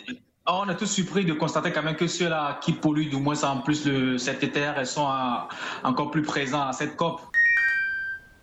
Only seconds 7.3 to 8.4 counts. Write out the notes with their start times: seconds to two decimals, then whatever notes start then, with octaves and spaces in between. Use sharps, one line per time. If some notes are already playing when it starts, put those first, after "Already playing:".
7.34 A#6
7.46 D7
7.57 G6
7.68 G6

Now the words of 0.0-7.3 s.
on est tous surpris de constater quand même que ceux-là qui polluent du moins en plus le, cet terre sont encore plus présents à cette COP.